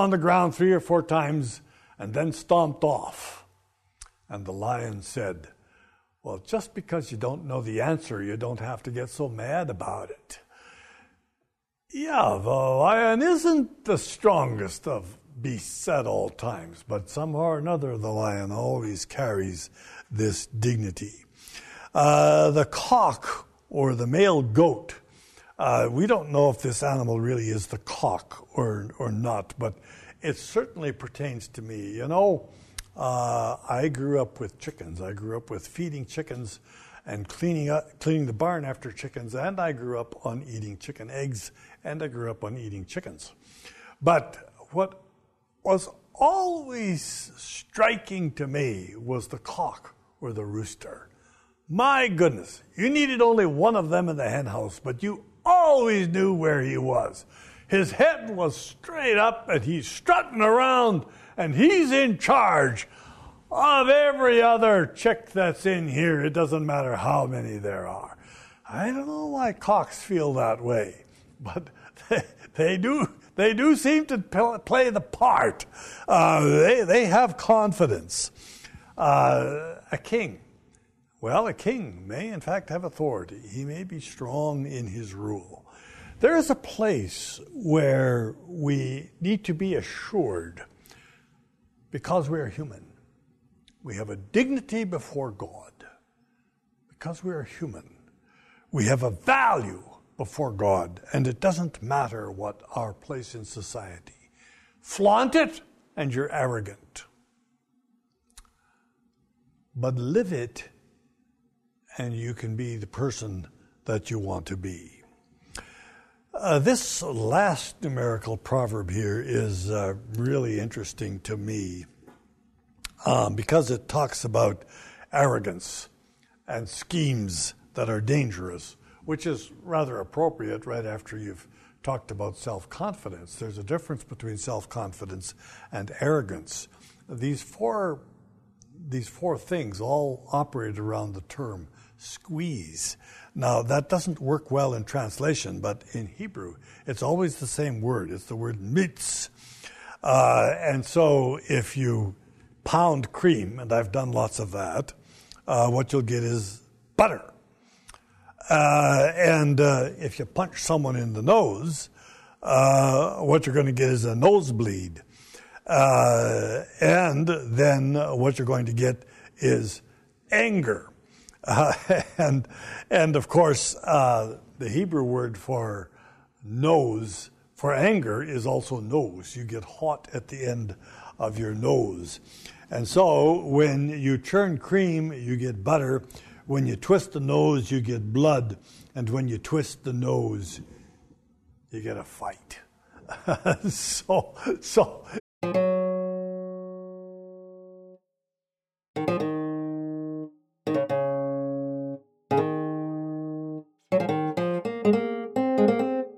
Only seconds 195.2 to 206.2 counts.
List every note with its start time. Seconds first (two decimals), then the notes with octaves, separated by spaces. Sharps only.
195.43 F3
195.54 F#3
198.96 D#3
199.08 F3
199.20 D#3
200.67 D#3
200.74 C#3
200.89 C#3
202.31 C#3
202.37 D#3
203.92 F#3
204.00 F3
204.09 D#3
204.37 F3
204.65 A#3
204.85 G#3
204.93 A#3
205.36 C4
205.58 G#3
205.68 A#3
205.79 C4